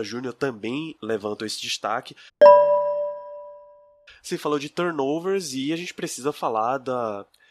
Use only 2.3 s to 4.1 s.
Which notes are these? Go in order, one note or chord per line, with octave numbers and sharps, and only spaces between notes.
D5 B5